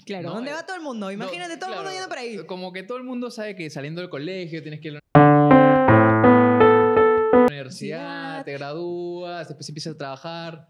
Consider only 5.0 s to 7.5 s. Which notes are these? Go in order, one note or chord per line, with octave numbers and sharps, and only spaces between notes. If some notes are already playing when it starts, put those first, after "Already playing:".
D3
C4
A2
B3
A4
A4
B3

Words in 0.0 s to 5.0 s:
Claro, ¿no? ¿dónde Eh, va todo el mundo? Imagínate no, todo el mundo yendo por ahí. Como que todo el mundo sabe que saliendo del colegio tienes que ir a la